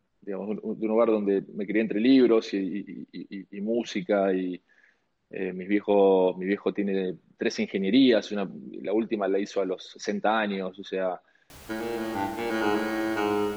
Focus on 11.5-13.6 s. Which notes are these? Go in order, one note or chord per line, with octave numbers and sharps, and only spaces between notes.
A2
A#2
A2
G2
A#2
A2
G#2
A2
G#2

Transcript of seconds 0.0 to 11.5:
digamos, de un hogar donde me crié entre libros y, música y eh, mis viejos, mi viejo tiene tres ingenierías, una, la última la hizo a los 60 años, o sea,